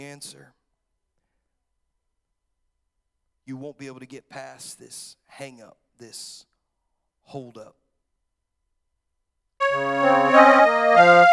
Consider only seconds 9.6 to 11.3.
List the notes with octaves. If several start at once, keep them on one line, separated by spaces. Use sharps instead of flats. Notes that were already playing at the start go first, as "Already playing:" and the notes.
Already playing: C#5
C#3
C4
C#4 D#5
A#3
F3 F5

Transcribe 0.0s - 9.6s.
answer, you won't be able to get past this hang up, this hold up.